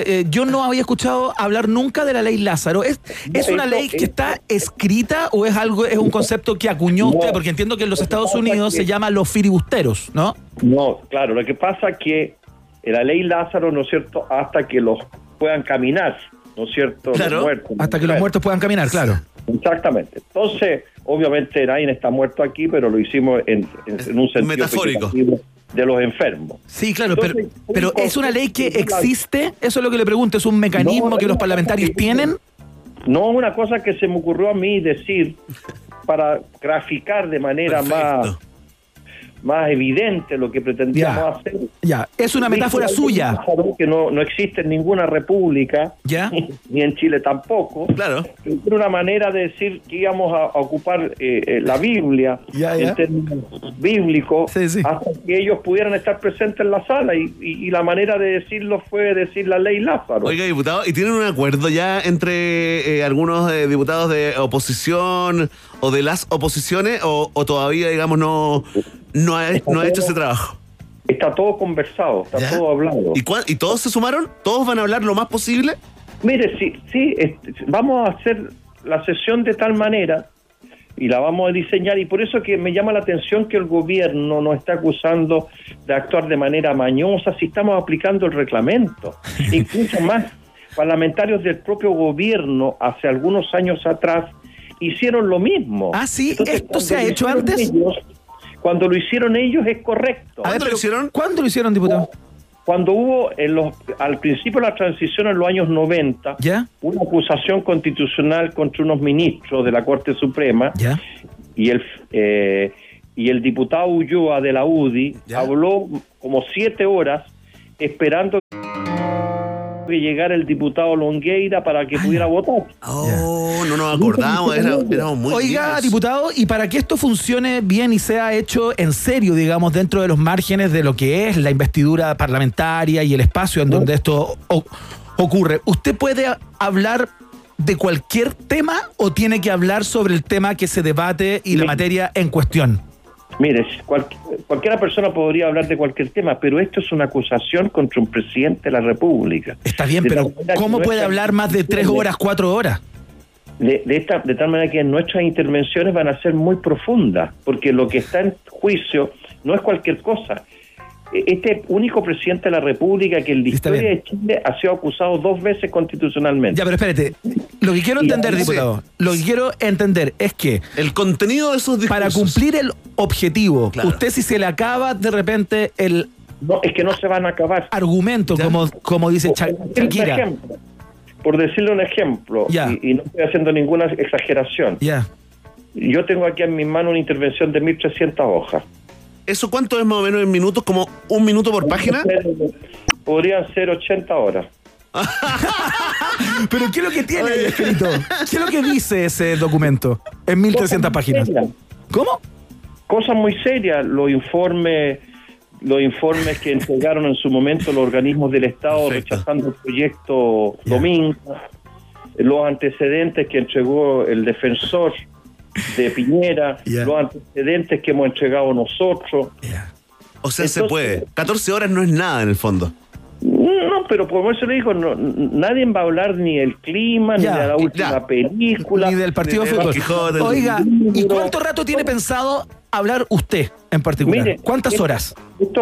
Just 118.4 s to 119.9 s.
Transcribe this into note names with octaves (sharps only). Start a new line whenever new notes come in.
G#2
G#3
G2
F3
A2